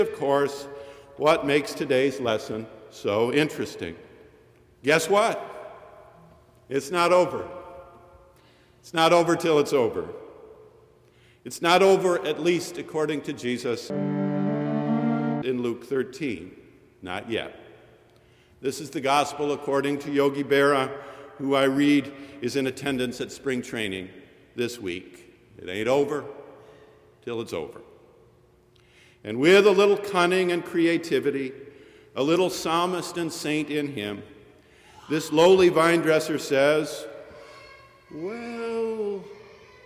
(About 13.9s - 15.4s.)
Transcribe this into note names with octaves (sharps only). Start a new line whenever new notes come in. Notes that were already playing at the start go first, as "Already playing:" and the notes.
Already playing: D3 G3
A3
A#3